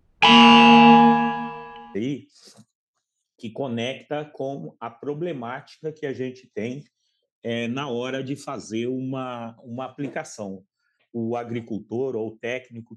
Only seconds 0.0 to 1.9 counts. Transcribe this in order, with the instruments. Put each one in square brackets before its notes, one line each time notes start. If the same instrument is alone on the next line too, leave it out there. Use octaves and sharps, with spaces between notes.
[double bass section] A#3 [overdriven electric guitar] G#5 B5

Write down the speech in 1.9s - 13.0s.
aí que conecta com a problemática que a gente tem é, na hora de fazer uma, uma aplicação. O agricultor ou o técnico